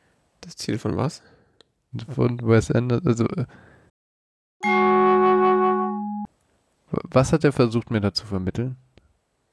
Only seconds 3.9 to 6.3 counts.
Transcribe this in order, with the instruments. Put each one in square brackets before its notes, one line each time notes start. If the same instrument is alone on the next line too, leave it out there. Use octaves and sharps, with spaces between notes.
[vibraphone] G#3 G#5 [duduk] F#4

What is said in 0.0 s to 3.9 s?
Das Ziel von was? Von Wes Anderson. Also,